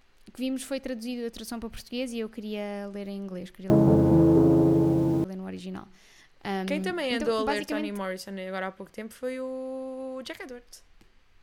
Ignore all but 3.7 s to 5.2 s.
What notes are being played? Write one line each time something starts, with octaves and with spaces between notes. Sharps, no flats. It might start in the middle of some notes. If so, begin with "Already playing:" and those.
Already playing: F2 C#3 E3 G#3
F2
E3
C#3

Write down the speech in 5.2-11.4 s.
ler no original. Ahm, Quem também então, andou a ler basicamente- Toni Morrison agora há pouco tempo foi o Jack Edwards.